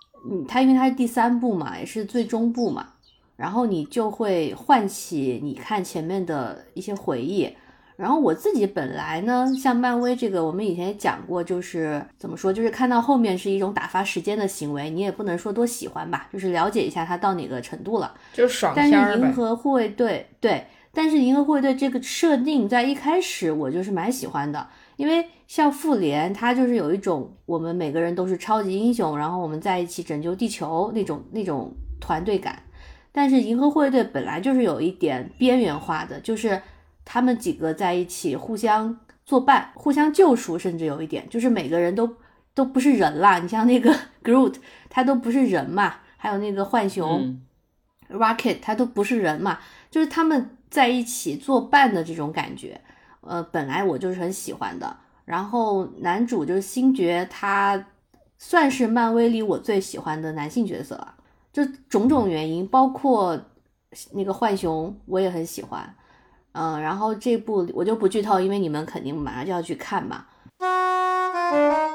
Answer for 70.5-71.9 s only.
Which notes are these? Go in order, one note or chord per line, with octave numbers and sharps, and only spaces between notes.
F#4
F4
D4
D#4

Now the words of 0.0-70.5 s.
嗯，它因为它是第三部嘛，也是最终部嘛，然后你就会唤起你看前面的一些回忆。然后我自己本来呢，像漫威这个，我们以前也讲过，就是怎么说，就是看到后面是一种打发时间的行为，你也不能说多喜欢吧，就是了解一下它到哪个程度了。就是爽但是银。河护卫队对，但是银河护卫队这个设定在一开始我就是蛮喜欢的，因为像复联，它就是有一种我们每个人都是超级英雄，然后我们在一起拯救地球那种那种团队感。但是银河护卫队本来就是有一点边缘化的，就是他们几个在一起互相作伴、互相救赎，甚至有一点就是每个人都都不是人啦。你像那个 Groot，他都不是人嘛，还有那个浣熊。嗯 Rocket，他都不是人嘛，就是他们在一起作伴的这种感觉，呃，本来我就是很喜欢的。然后男主就是星爵，他算是漫威里我最喜欢的男性角色了，就种种原因，包括那个浣熊，我也很喜欢。嗯，然后这部我就不剧透，因为你们肯定马上就要去看嘛。